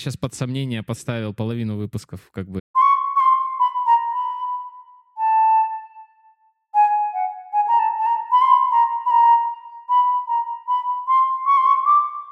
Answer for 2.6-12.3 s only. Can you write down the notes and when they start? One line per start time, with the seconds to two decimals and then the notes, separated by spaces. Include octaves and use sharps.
2.75 C6
2.82 C#6
3.16 C#6
3.20 C6
3.60 B5
3.86 A#5
4.12 B5
5.18 A5
6.74 G#5
7.13 F#5
7.53 G#5
7.68 A#5
7.79 A5
7.99 A5
8.06 A#5
8.32 B5
8.42 C6
8.51 B5
8.71 A#5
9.06 B5
9.11 A#5
9.89 B5
10.28 A#5
10.68 B5
11.08 C6
11.46 C#6
11.57 C6
11.67 C#6
11.86 D6